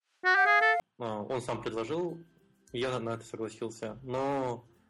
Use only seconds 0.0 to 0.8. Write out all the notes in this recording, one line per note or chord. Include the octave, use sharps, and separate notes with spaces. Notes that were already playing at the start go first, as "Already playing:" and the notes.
F#4
G4 F#5
G#4 F5
A4